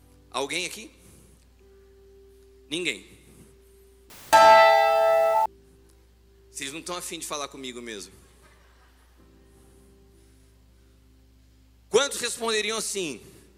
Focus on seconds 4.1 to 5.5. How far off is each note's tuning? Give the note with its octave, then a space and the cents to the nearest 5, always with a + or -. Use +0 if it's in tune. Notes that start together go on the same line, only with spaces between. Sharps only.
A4 +0 E5 +0 G5 +40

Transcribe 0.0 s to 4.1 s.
Alguém aqui? Ninguém.